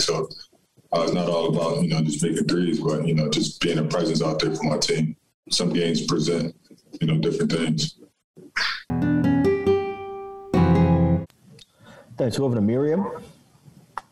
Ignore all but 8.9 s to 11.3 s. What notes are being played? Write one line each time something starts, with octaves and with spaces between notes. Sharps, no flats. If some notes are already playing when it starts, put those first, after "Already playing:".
Already playing: E2 B2
D4
C#4
G4
G4
F2 C3 E3 F#4
G#4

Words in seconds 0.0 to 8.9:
So uh, it's not all about you know just making threes, but you know just being a presence out there for my team. Some games present you know different things.